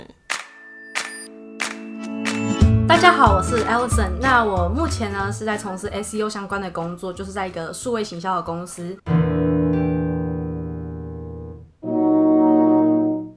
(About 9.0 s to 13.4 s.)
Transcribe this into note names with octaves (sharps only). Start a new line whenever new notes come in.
E2 A#2 D3 E3
G4
A#2 F#3 D#4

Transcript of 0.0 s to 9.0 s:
大家好，我是 Alison。那我目前呢是在从事 SEO 相关的工作，就是在一个数位行销的公司。